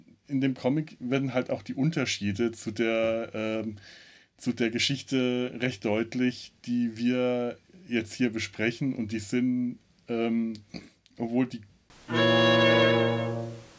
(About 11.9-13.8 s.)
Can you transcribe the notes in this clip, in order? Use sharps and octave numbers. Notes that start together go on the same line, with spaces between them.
A#2 E3 C#5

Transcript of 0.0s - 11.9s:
in dem Comic werden halt auch die Unterschiede zu der, ähm, zu der Geschichte recht deutlich, die wir jetzt hier besprechen. Und die sind, ähm, obwohl die